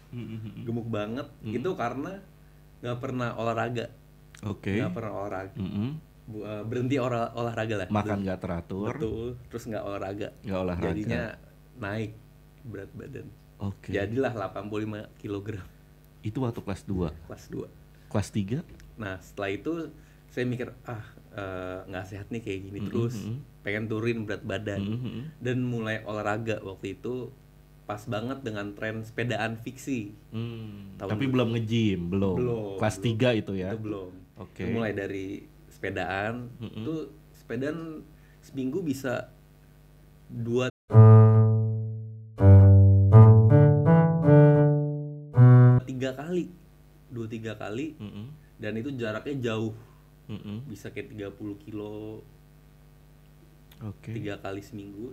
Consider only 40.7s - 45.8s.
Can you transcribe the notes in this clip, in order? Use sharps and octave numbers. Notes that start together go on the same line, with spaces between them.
A2
G2
A2
D3
E3
D3
B2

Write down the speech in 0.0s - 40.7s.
Mm, mm, mm. Gemuk banget. Hmm. Itu karena nggak pernah olahraga. Oke. Nggak pernah olahraga. Eh, berhenti olah- olahraga lah. Makan nggak teratur, Betul. Terus nggak olahraga. nggak olahraga. Jadinya naik berat badan. Oke. Jadilah 85 kg Itu waktu kelas 2. kelas 2. Kelas 3? Nah, setelah itu saya mikir ah eh, nggak sehat nih kayak gini Mm, terus. mm, mm. Pengen turunin berat badan. Mhm. Dan mulai olahraga waktu itu pas banget dengan tren sepedaan fiksi. Hmm, Tahun Tapi dulu. belum nge-gym, belum. Belum, Kelas belum. 3 itu ya. Itu belum. Oke. Itu mulai dari sepedaan. Mm-mm. Itu sepedaan seminggu bisa dua